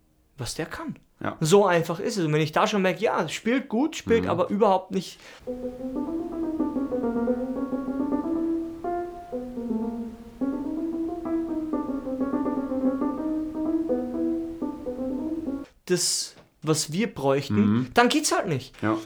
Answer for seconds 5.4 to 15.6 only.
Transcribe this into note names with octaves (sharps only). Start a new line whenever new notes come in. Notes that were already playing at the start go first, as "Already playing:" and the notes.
B3
B3
C4
D4
E4
F4
E4
D#4
D4
C#4
B3
A#3
A#3
B3
C4
C#4
C#4
C#4
D4
D4
E4
E4
F4
B3
A#3
A3
A#3
C#4
D4
D#4
E4
E4
F4
E4
D#4
D4
C#4
C4
C#4
D4
D4
C#4
C4
C4
C#4
D4
D#4
D#4
E4
B3
E4
D4
B3
C4
D4
D#4
E4
C#4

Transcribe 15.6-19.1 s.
das, was wir bräuchten, dann geht's halt nicht. Mhm. Ja.